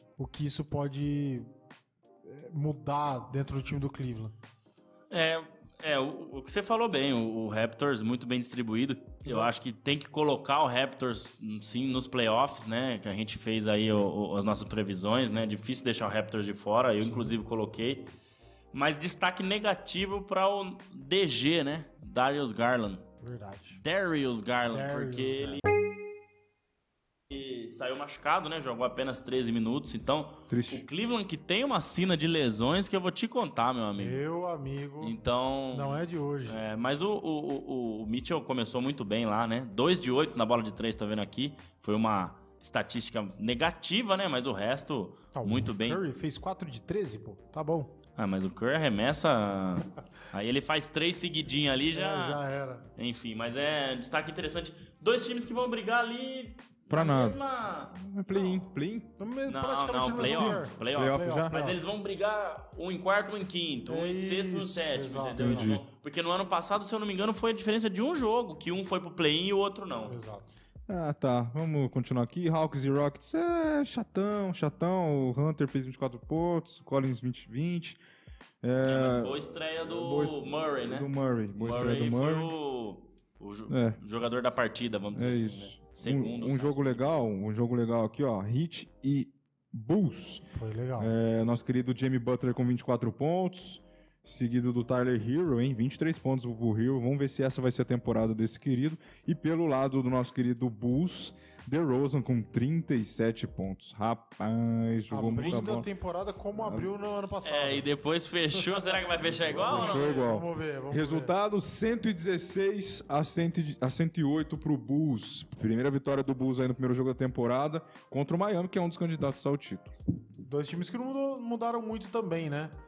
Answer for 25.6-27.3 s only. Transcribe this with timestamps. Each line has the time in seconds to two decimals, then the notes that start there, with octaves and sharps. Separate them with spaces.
25.64 G2 G#4 C7 D#7